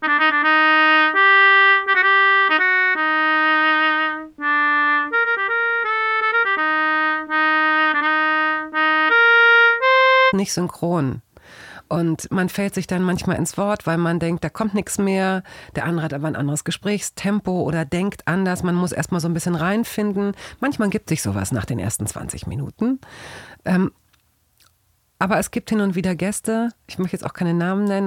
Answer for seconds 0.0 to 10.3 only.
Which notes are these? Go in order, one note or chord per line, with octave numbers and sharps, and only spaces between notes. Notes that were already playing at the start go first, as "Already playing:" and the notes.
D#4
D4
D#4
D4
D#4
G4
G4
F#4
G4
D#4
F#4
D#4
D4
A#4
A#4
G4
A#4
A4
A4
A#4
G4
D#4
D#4
D4
D#4
D#4
A#4
C5